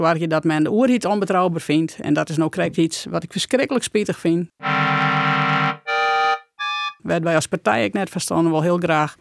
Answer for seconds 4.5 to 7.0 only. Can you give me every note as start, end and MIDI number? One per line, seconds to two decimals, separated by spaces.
4.62 5.69 50
4.62 5.69 51
4.62 5.69 55
4.62 5.69 60
5.87 6.33 70
5.87 6.33 74
5.87 6.33 79
5.87 6.33 87
6.59 6.88 80
6.59 6.88 86
6.59 6.88 92
6.59 6.88 93